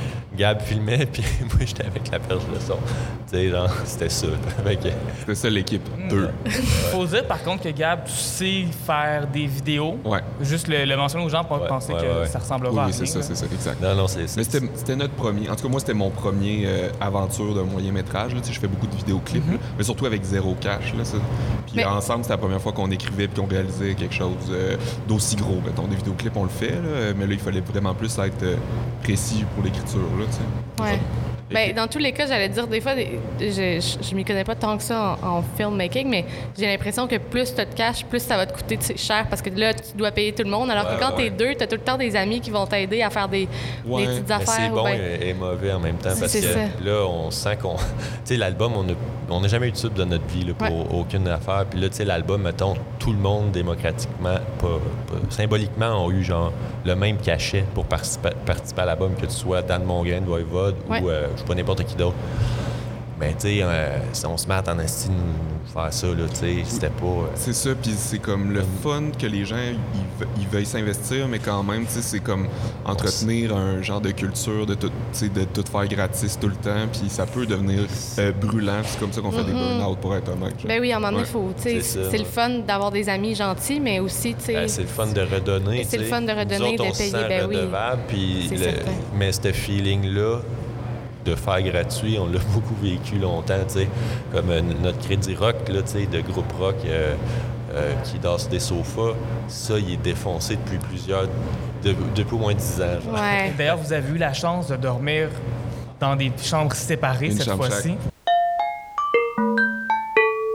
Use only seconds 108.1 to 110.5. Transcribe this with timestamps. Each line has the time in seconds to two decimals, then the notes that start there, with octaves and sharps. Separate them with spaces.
108.27 F5
108.59 G#5
108.98 D6
109.14 A#4
109.38 A3
109.58 G6
109.90 A5
110.17 A4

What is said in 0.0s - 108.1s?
Gab filmait, puis moi, j'étais avec la perche de son. Tu sais, genre, c'était ça. C'était ça l'équipe. Deux. Faut dire par contre que Gab, tu sais faire des vidéos. Ouais. Juste le, le mentionner aux gens pour Ouais, penser ouais, que ça ressemble Oui, à oui, rien. c'est ça, c'est ça, exact. Non, non, c'est Mais c'était notre premier. En tout cas, moi, c'était mon premier euh, aventure de moyen métrage. Là. Tu sais, Je fais beaucoup de vidéoclips, là, mais surtout avec zéro cash. Là, ça. Puis Mais- ensemble, c'était la première fois qu'on écrivait puis qu'on réalisait quelque chose euh, d'aussi gros. Mettons, des vidéoclips, on le fait, là, mais là, il fallait vraiment plus être euh, précis pour l'écriture. Là, tu sais. Ouais. Et Ben, dans tous les cas, j'allais dire, des fois, je, je, je m'y connais pas tant que ça en, en filmmaking, mais j'ai l'impression que plus tu te caches, plus ça va te coûter cher parce que là, tu dois payer tout le monde. Alors Ouais, que quand ouais. t'es deux, t'as tout le temps des amis qui vont t'aider à faire des, Ouais, des petites affaires. c'est ou bon ben- et, et mauvais en même temps parce que ça. là, on sent qu'on. Tu sais, l'album, on n'a on n'a jamais eu de sub de notre vie là, pour Ouais. aucune affaire. Puis là, tu sais, l'album, mettons, tout le monde démocratiquement, pas, pas- symboliquement, ont eu genre le même cachet pour participer, participer à l'album, que tu sois Dan Mongrain, Voivode Ouais. ou euh, je sais pas n'importe qui d'autre. Mais tu sais, euh, si on se met en esti de nous faire ça, là, tu sais, c'était pas. euh, C'est ça, puis c'est comme le fun que les gens ils, ve- ils veuillent s'investir, mais quand même, tu sais, c'est comme entretenir un genre de culture de tout, de tout faire gratis tout le temps, puis ça peut devenir euh, brûlant. C'est comme ça qu'on fait des burn-out, pour être honnête. genre. Ben oui, à un moment donné, Ouais. faut, tu sais, C'est le fun d'avoir des amis gentils, mais aussi, tu sais, Euh, c'est le fun de redonner. C'est le fun de redonner, de on se payer, sent ben oui. puis mais ce feeling-là, de faire gratuit, on l'a beaucoup vécu longtemps, tu sais, comme euh, notre crédit rock, là, tu sais, de groupe rock euh, euh, qui danse des sofas, ça, il est défoncé depuis plusieurs, de- depuis au moins 10 ans. Ouais. D'ailleurs, vous avez eu la chance de dormir dans des chambres séparées Une cette fois-ci.